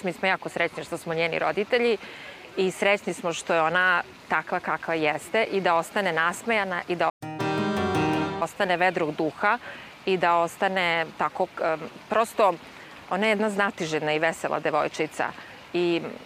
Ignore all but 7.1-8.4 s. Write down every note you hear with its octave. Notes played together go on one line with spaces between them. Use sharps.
D#3
D#3 G3
G#3
F#2
D#3
F#2